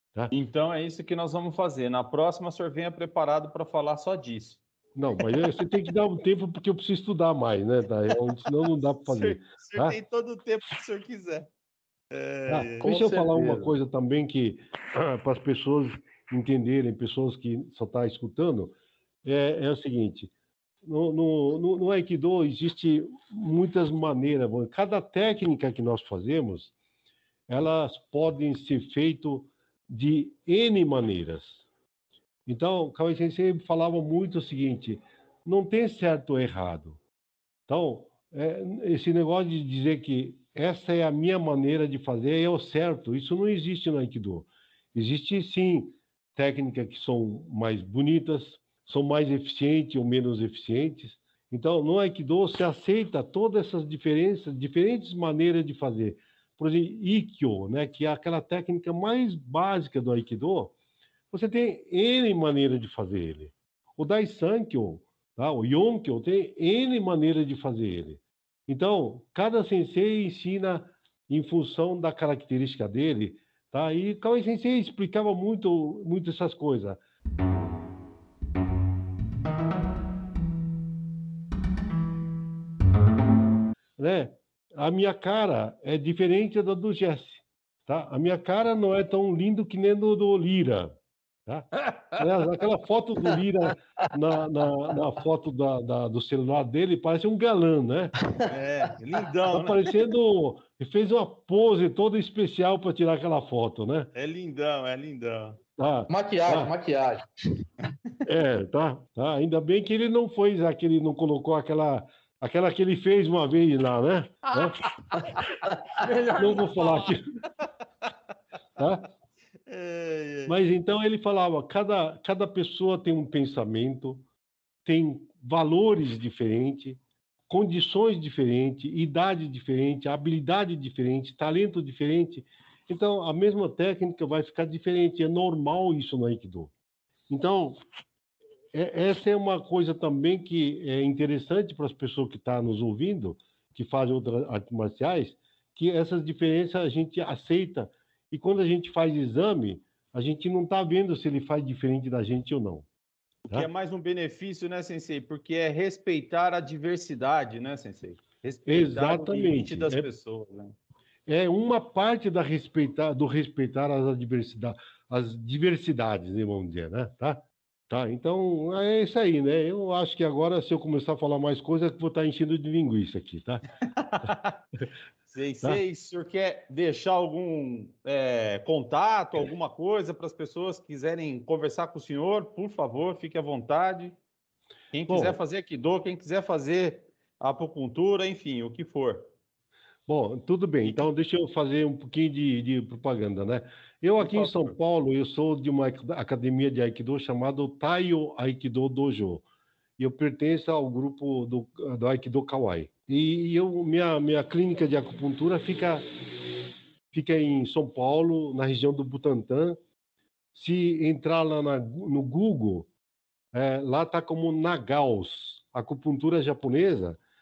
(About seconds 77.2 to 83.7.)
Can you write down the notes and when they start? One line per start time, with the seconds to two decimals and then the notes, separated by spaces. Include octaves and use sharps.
77.25 E2
77.39 F#2
77.51 E2
78.42 E2
78.55 F#2
78.68 F#2
79.19 A2
79.32 C#3
79.45 D#3
79.58 E3
79.71 F#3
79.83 F#3
79.96 F#3
80.35 E3
81.52 F#3
81.64 F#3
81.77 G#3
81.90 E3
82.80 F#2
82.94 G#2
83.06 A2
83.18 C3
83.28 A2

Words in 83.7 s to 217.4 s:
né? A minha cara é diferente da do Jesse, tá? A minha cara não é tão lindo que nem do, do Lira, tá? Aquela foto do Lira na, na, na foto da, da- do celular dele parece um galã, né? é, lindão, Tá né? parecendo. Ele fez uma pose toda especial para tirar aquela foto, né? É lindão, é lindão. Tá. Maquiagem, Ah. maquiagem. É, tá, tá. Ainda bem que ele não fez aquele, não colocou aquela, aquela que ele fez uma vez lá, né? Né? Não vou falar aqui. Tá? É, é. Mas então ele falava: cada, cada pessoa tem um pensamento, tem valores diferentes, condições diferentes, idade diferente, habilidade diferente, talento diferente. Então, a mesma técnica vai ficar diferente. É normal isso no Aikido. Então, é, essa é uma coisa também que é interessante para as pessoas que estão tá nos ouvindo, que fazem outras artes marciais, que essas diferenças a gente aceita. E quando a gente faz exame, a gente não está vendo se ele faz diferente da gente ou não. O que é mais um benefício, né, Sensei? Porque é respeitar a diversidade, né, Sensei? Respeitar Exatamente. o limite das é, pessoas, né? É uma parte da respeitar, do respeitar as diversidades, as diversidades, né, vamos dizer, né? Tá? Tá, então é isso aí, né? Eu acho que agora, se eu começar a falar mais coisas, vou estar enchendo de linguiça aqui, tá? sei, tá? sei. O senhor quer deixar algum é, contato, alguma coisa para as pessoas que quiserem conversar com o senhor? Por favor, fique à vontade. Quem quiser Bom, fazer Aikido, quem quiser fazer apopuntura, enfim, o que for. Bom, tudo bem. Então, deixa eu fazer um pouquinho de, de propaganda, né? Eu aqui em São Paulo, eu sou de uma academia de Aikido chamada Taio Aikido Dojo. E eu pertenço ao grupo do, do Aikido Kawai. E eu, minha, minha clínica de acupuntura fica, fica em São Paulo, na região do Butantã. Se entrar lá na, no Google, é, lá está como Nagaos, acupuntura japonesa.